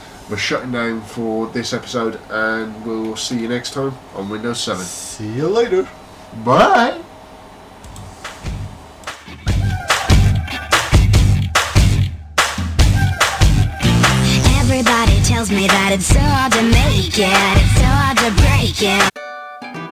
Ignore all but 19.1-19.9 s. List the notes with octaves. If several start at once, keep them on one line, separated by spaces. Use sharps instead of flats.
D5 F#5
B3 F5 G5 G#5
E3 B3 D#4 G4 B4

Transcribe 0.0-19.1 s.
We're shutting down for this episode, and we'll see you next time on Windows 7. See you later. Bye. Hard to make it. It's so hard to break it.